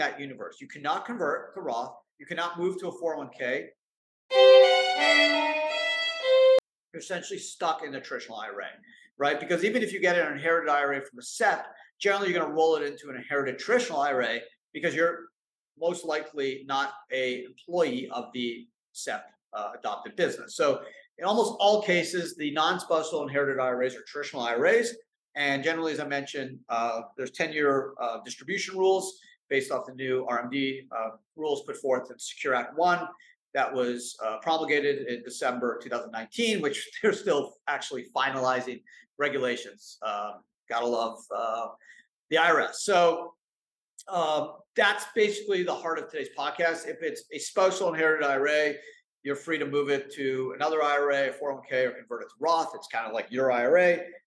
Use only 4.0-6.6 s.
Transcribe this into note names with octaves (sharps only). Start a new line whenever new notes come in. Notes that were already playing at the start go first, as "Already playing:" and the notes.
G4 C5
F#5
D4 E5
D#4
E5
C5